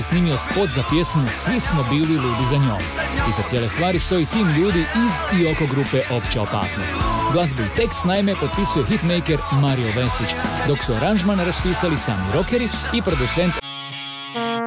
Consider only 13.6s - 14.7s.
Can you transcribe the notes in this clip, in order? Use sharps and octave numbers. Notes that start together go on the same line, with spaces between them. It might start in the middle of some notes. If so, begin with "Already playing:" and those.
Already playing: C#3
C#3
C3 A#3
C#3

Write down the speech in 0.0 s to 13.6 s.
i snimio spot za pjesmu Svi smo bili ludi za njom. Iza cijele stvari stoji tim ljudi iz i oko grupe Opća opasnost. Glazbu i tekst naime potpisuje hitmaker Mario Vestić, dok su aranžman raspisali sami rockeri i producent